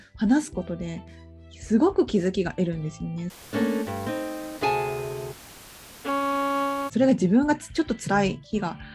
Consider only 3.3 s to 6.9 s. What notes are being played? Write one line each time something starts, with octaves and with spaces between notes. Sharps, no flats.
A3 A#3 C#4 D4
G2
C4 D#4
D2 C3 G#4 G#5 A5
C#4